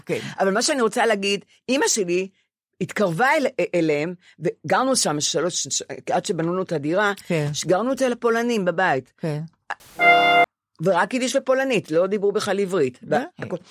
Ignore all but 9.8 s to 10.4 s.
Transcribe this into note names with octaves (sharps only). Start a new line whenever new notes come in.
G2 E3 G#3 F5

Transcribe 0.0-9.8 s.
כן. אבל מה שאני רוצה להגיד, אימא שלי התקרבה אל, אליהם, וגרנו שם שלוש, עד שבנו את הדירה, כן. גרנו אצל הפולנים בבית. כן.